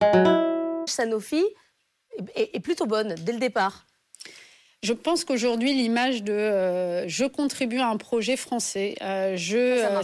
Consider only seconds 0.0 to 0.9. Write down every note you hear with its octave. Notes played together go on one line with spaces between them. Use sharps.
G#3
F#3
E4